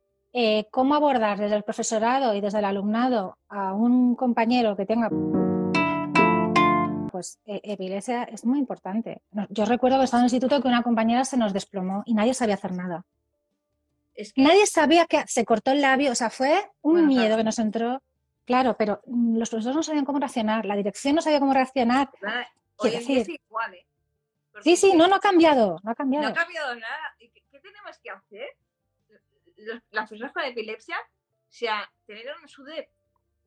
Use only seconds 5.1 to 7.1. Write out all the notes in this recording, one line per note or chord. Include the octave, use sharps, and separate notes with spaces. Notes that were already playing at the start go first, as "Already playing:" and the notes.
Already playing: D#3 F#3 A#3
F#3 A#3
D3 E4
F3 A3 E4
D3 F4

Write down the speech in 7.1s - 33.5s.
pues eh, epilepsia es muy importante. Yo recuerdo que estaba en el instituto que una compañera se nos desplomó y nadie sabía hacer nada. es que Nadie sabía que se cortó el labio, o sea, fue un Bueno, miedo claro. que nos entró. Claro, pero mm, los profesores no sabían cómo reaccionar, la dirección no sabía cómo reaccionar. hoy en es decir- igual, ¿eh? Sí, sí, no, no ha cambiado, no ha no cambiado. ha cambiado nada. ¿Y ¿Qué, qué tenemos que hacer? Los- las personas con epilepsia, o sea, tener un SUDEP.